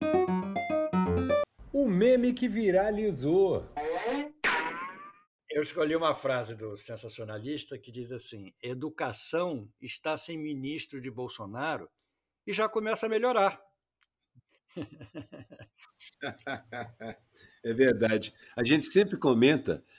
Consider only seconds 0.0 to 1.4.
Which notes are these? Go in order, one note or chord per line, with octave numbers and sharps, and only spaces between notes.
D#4
F#4
F#3
G3
F5
D#4
F#3
F2
C4
D5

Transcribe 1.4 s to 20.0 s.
O meme que viralizou. Eu escolhi uma frase do sensacionalista que diz assim: educação está sem ministro de Bolsonaro e já começa a melhorar. é verdade. A gente sempre comenta